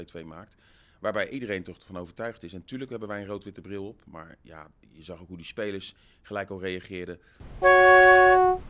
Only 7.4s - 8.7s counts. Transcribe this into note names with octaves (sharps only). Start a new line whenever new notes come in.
F#4 C#5